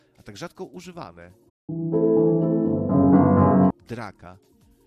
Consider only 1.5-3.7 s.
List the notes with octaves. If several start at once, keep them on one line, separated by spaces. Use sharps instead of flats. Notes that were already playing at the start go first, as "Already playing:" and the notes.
E3
A3 C4 E4 A4
E3
A3 C4 E4 A4
G1
F#2 C#3
G1
F#2 C#3